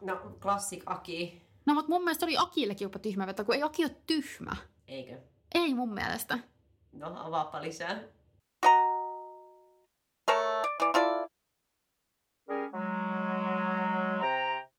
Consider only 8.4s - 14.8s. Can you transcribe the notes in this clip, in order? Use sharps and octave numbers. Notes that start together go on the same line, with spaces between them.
F#4 D#5 A#5
A3 A#4 C#5 A5
D5
E3 D5
E4 F4 A4 D5
G3 C#4 G#4 A#4
F#3 G#3
C3 G5 A#5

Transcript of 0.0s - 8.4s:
No, klassik Aki, No mutta mun mielestä oli Akillekin jopa tyhmä veto, kun ei Aki ole tyhmä. eikö? Ei mun mielestä. No, avaappa lisää.